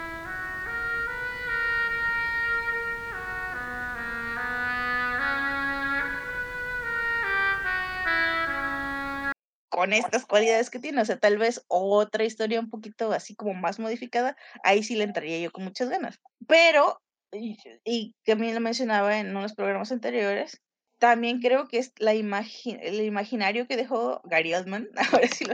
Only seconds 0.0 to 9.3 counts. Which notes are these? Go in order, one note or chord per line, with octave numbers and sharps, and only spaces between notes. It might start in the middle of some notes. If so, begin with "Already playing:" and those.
Already playing: E4
F#4
A#4
B4
A#4
A#4
A#4
F#4
B3
A#3
B3
C#4
B4
A#4
G4
F#4
E4
C#4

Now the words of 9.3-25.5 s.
con estas cualidades que tiene. O sea, tal vez otra historia un poquito así como más modificada, ahí sí le entraría yo con muchas ganas. Pero, y, que a mí lo mencionaba en unos programas anteriores, también creo que es la imagi el imaginario que dejó Gary Oldman, ahora sí lo